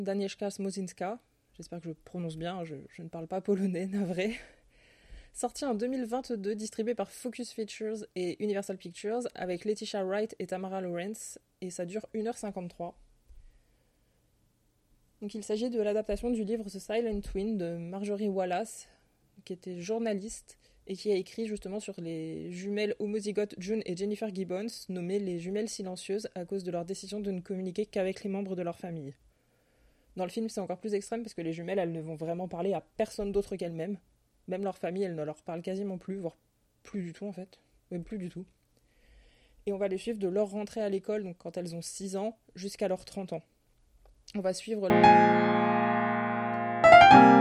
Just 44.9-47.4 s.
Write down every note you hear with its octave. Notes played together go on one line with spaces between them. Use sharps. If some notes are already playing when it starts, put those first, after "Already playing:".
Already playing: A#2 F3 G#3
G#5
E5
F5
G5
C3 G3 A#3 G#5